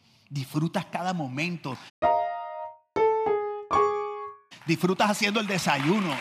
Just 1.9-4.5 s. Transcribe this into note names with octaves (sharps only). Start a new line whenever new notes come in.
D#5 F5 A#5
A4
G#4
G#4 C#6 D6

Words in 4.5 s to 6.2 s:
Disfrutas haciendo el desayuno.